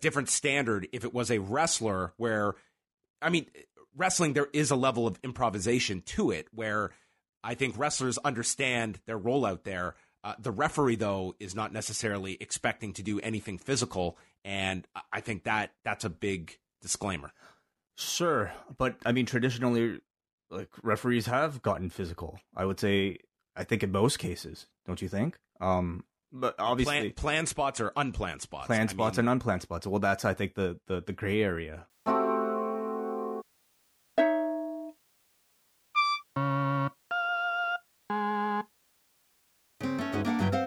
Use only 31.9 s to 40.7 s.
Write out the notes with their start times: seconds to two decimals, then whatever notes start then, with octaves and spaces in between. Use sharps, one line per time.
32.06 A3 C4 F#4 G4
34.18 D#4 C#5 E5
35.95 D6
36.36 C#3
37.11 F5
38.10 G#3
39.80 C#3 C4
39.98 A3 C#4
40.12 D2 G2 G#3 C#4 D#4 F#4
40.25 A#3 D4 F5 F#5
40.39 G2 C#3 F#3 E4 C#5 G5
40.52 C4 C5 F5 F#5